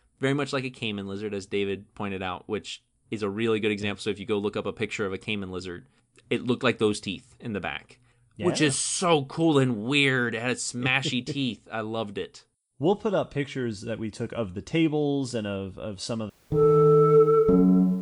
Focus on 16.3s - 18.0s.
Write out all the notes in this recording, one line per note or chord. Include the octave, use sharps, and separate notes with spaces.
D#3 A4
F#3 C#4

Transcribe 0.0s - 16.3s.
very much like a caiman lizard, as David pointed out, which is a really good example. So if you go look up a picture of a caiman lizard, it looked like those teeth in the back, which is so cool and weird. It had smashy teeth. I loved it. We'll put up pictures that we took of the tables and of, of some of